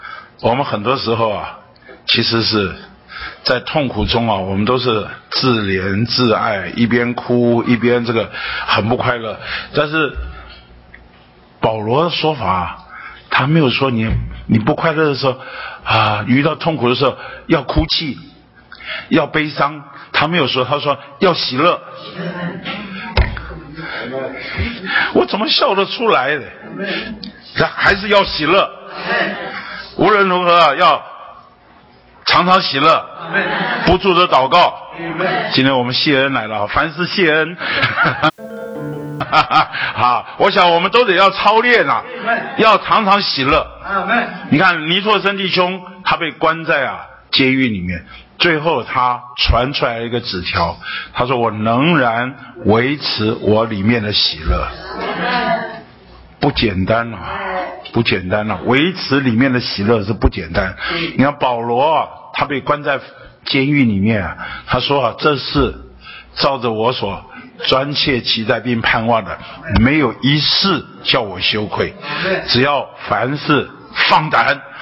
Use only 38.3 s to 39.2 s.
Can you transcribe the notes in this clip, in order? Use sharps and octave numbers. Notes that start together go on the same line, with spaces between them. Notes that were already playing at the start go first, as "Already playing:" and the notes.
A3 C5
A#4
A3 C5
D3 A#4
D3 A4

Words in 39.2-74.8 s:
好，我想我们都得要操练啊，要常常喜乐。你看尼托生弟兄，他被关在啊监狱里面，最后他传出来一个纸条，他说：“我仍然维持我里面的喜乐。”不简单啊，不简单啊，维持里面的喜乐是不简单。你看保罗，他被关在。监狱里面，啊他说啊，这是照着我所专切期待并盼望的，没有一事叫我羞愧。只要凡事放胆，